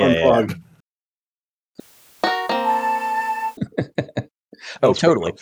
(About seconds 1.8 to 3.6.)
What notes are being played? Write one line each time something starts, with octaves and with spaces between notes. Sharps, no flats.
F#4 A#4
A#3 C4
A5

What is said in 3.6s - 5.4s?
Oh, totally.